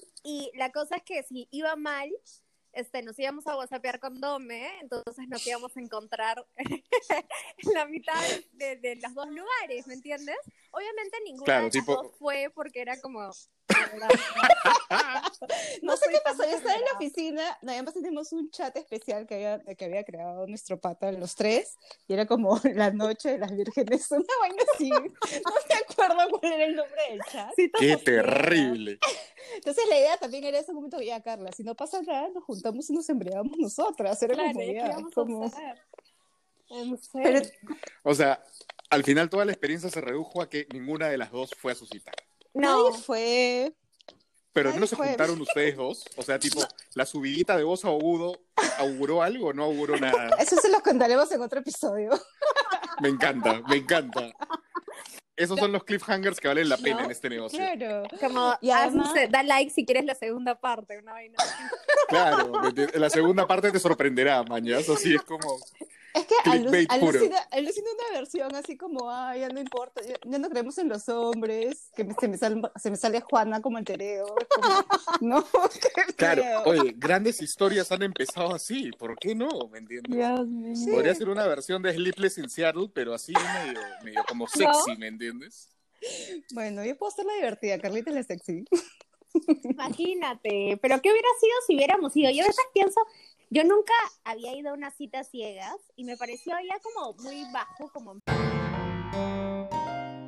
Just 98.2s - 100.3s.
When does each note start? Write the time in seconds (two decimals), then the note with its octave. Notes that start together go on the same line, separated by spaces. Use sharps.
98.27 D#2 A2 D3 F3 C5
98.73 G#1
99.13 G3
99.71 C3 D#4 A#5
99.87 F5